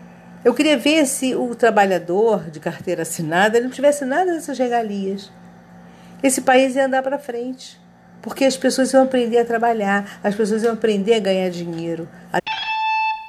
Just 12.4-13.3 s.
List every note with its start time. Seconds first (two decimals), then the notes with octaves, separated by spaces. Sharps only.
12.48 A5
12.53 G5
12.58 G#5
12.63 A5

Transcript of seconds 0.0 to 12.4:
Eu queria ver se o trabalhador de carteira assinada não tivesse nada dessas regalias. Esse país ia andar para frente. Porque as pessoas iam aprender a trabalhar, as pessoas iam aprender a ganhar dinheiro, a